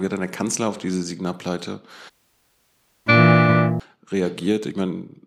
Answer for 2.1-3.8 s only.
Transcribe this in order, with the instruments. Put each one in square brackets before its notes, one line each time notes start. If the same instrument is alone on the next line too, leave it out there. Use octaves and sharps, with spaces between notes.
[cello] A#2 E3 [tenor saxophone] D4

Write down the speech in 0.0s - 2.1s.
Wie hat denn der Kanzler auf diese Signalpleite